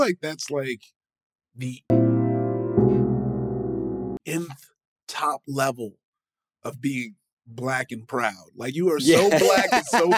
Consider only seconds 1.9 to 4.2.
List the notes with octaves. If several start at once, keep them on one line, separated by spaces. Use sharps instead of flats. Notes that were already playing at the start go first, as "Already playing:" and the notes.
Already playing: A#2 G3 C4 E4
C2 B2 G#3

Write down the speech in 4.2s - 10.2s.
nth top level of being black and proud. Like you are so Yeah. black and so